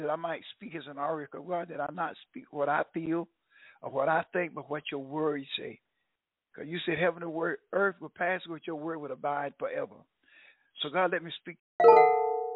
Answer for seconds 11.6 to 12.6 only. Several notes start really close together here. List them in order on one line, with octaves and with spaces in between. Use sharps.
F5 A#4 A5 A4 F#5